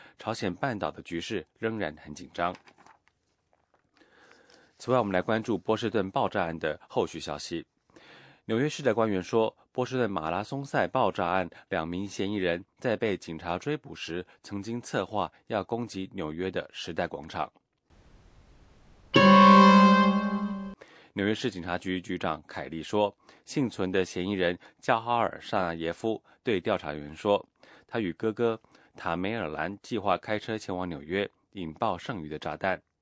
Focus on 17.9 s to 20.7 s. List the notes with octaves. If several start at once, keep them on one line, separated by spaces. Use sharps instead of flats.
G3 G#3 C5 C#5 B5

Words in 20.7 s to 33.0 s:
纽约市警察局局长凯利说，幸存的嫌疑人加哈尔·萨耶夫对调查员说。他与哥哥塔梅尔兰计划开车前往纽约，引爆剩余的炸弹。